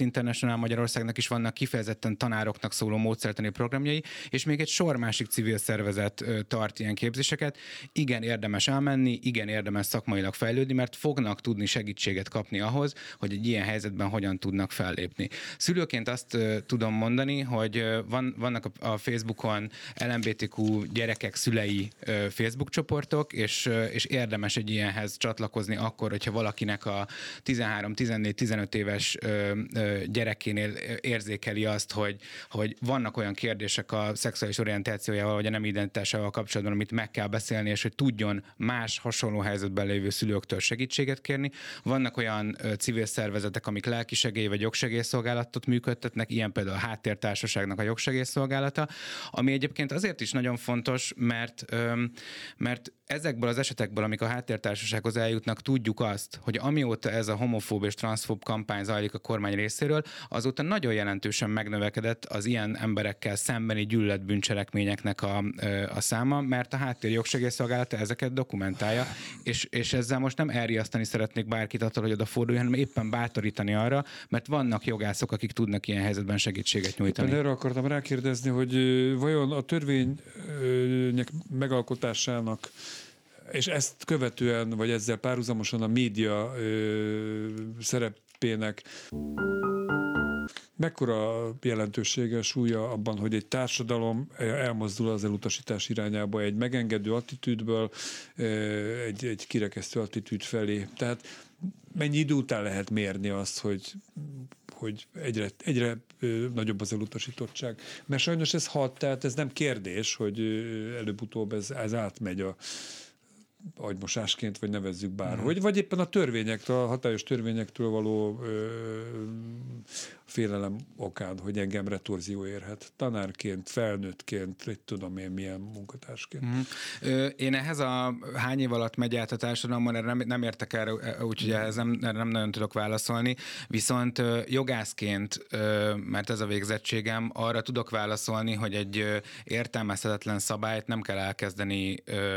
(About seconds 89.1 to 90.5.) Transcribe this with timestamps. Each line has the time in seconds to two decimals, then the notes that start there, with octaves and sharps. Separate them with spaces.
89.12 D2
89.38 G3 F6
89.63 G3 D#6
89.89 D3 F6
90.15 D2 F6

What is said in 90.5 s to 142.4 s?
mekkora jelentősége, súlya abban, hogy egy társadalom elmozdul az elutasítás irányába egy megengedő attitűdből egy, egy kirekesztő attitűd felé. Tehát mennyi idő után lehet mérni azt, hogy hogy egyre, egyre nagyobb az elutasítottság. Mert sajnos ez hat, tehát ez nem kérdés, hogy előbb-utóbb ez, ez átmegy a agymosásként, vagy nevezzük bárhogy, vagy éppen a törvényektől, a hatályos törvényektől való ö, félelem okán, hogy engem retorzió érhet. Tanárként, felnőttként, egy tudom én milyen munkatársként. Mm. Ö, Én ehhez a hány év alatt megy át a társadalomban, erre nem, nem értek erre, úgyhogy ehhez nem, erre nem nagyon tudok válaszolni, viszont jogászként, mert ez a végzettségem, arra tudok válaszolni, hogy egy értelmezhetetlen szabályt nem kell elkezdeni